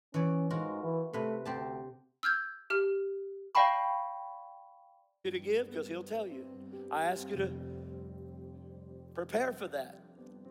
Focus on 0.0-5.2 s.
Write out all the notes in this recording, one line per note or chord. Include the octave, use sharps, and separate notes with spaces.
E3 C#4 C#5 D5
G#2 F4 F#4 A#4
E3
C3 A3 B4
D2 C4 G4 A5
E6 F6 G6 G#6
G4 F6
D5 F5 G5 A5 B5 C#6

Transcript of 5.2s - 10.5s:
you to give because He'll tell you. I ask you to prepare for that.